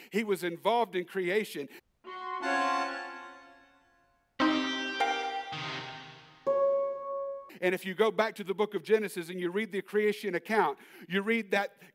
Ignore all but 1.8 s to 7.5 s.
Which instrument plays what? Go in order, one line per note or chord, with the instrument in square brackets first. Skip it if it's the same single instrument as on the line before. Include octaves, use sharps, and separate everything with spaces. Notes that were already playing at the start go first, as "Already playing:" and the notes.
[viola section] F#4 C6
[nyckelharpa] C4 C#5 [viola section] C#4 [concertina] F4 F#5 A5
[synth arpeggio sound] C4 D#4 [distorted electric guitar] G4
[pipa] A#4 F5 G5
[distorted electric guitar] C3 D#3
[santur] C#5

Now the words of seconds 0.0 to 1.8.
He was involved in creation.